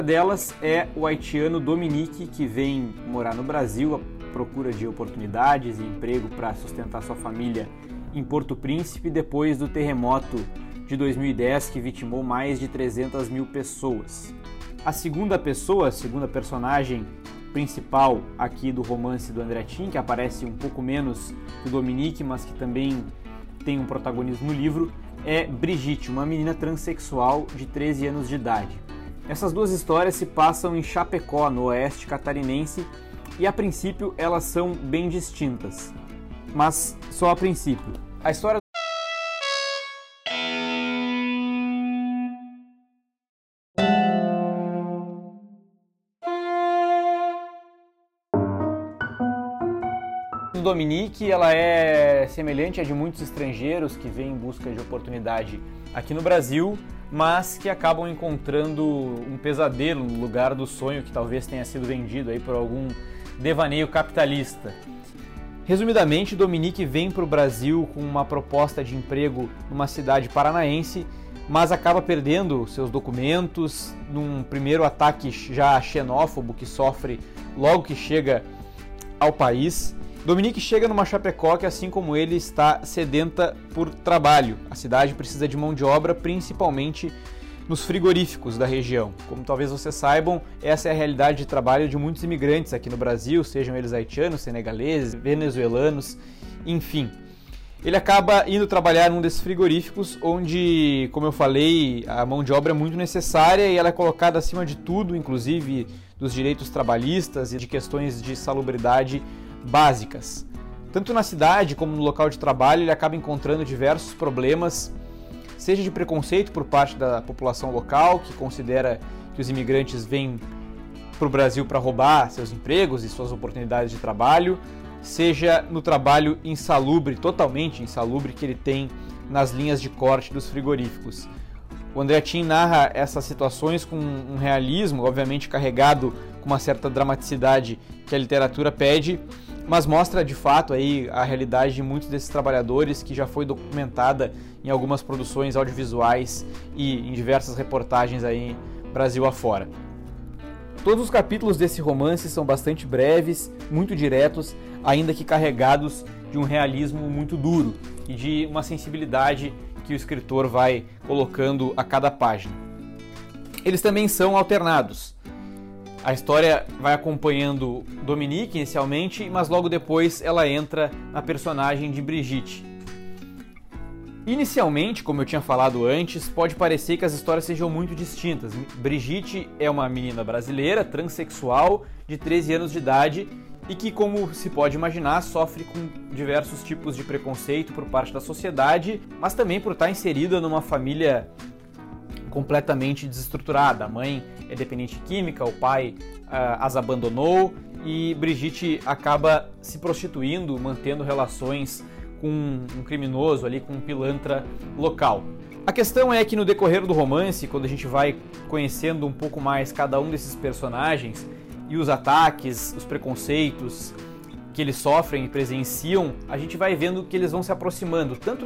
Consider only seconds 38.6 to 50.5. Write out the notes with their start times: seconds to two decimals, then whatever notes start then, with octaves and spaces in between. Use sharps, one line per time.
38.75 E5
39.41 C#5
40.27 B3 E5
43.78 F3 G3 G#3 E5 F#5 A5
46.23 F4 F5
48.34 G2
48.60 D#4
49.01 F#6
49.20 B3
49.61 F4
49.82 F#5
50.33 E6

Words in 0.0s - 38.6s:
delas é o haitiano Dominique, que vem morar no Brasil à procura de oportunidades e emprego para sustentar sua família em Porto Príncipe depois do terremoto de 2010 que vitimou mais de 300 mil pessoas. A segunda pessoa, a segunda personagem principal aqui do romance do André Tim, que aparece um pouco menos que o Dominique, mas que também tem um protagonismo no livro, é Brigitte, uma menina transexual de 13 anos de idade. Essas duas histórias se passam em Chapecó, no oeste catarinense, e a princípio elas são bem distintas, mas só a princípio. A história